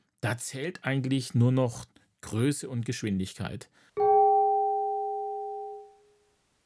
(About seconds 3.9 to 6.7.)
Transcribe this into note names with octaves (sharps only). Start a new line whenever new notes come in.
G#4 G5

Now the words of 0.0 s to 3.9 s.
da zählt eigentlich nur noch Größe und Geschwindigkeit.